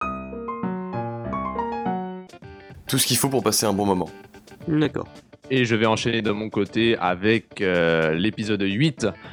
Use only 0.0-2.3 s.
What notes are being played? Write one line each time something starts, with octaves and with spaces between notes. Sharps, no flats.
C2 D#6
A#3
C6
F#3
A#2 G#5
C2
C#6
C6
A#3 A#5
G#5
F#3 F#5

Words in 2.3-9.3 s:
Tout ce qu'il faut pour passer un bon moment. D'accord. Et je vais enchaîner de mon côté avec euh, l'épisode 8